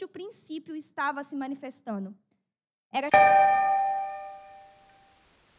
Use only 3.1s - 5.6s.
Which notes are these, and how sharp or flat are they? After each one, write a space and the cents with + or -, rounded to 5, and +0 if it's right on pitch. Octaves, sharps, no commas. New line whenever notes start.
D5 +40 G5 +0